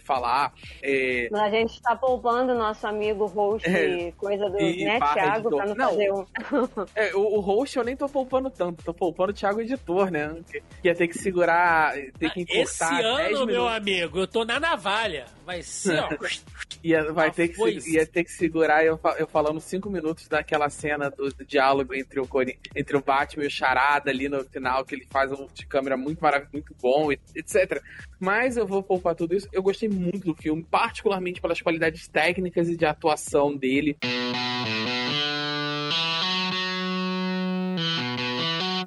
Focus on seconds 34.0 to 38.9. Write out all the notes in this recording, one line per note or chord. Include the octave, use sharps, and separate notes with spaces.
B2
B2
A2
B2
D3
E3
F#3
F#3
E3
B2
B2
E3
F#3